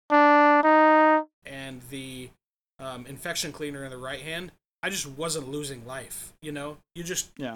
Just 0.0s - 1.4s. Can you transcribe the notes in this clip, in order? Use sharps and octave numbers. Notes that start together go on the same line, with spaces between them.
D4
D#4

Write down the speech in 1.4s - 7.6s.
and the um, infection cleaner in the right hand i just wasn't losing life you know you just Yeah.